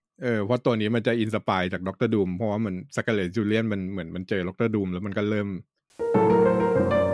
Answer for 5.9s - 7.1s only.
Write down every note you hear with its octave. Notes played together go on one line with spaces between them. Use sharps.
A#4
A2 F#3 A4
A#4
C5
A#4
F#2 F#3 C5
D5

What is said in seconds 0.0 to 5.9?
เออ เพราะตัวนี้มันจะ inspire จาก Doctor Doom เพราะว่ามัน Scarlet Centurion มันเหมือนมันเจอ Doctor Doom แล้วมันก็เริ่ม